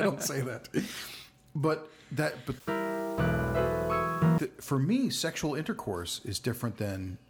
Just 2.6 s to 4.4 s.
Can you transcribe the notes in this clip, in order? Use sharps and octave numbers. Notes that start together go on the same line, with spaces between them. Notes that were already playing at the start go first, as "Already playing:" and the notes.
G3 E4 G4 A#4
E1 B1 G#3 B3 D6 F#6
F#4 G#4 A4 B4 C5 E5
C#6 D#6 E6 G#6 C#7
E3 F#3 A#3 A#4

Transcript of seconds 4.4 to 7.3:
the, for me, sexual intercourse is different than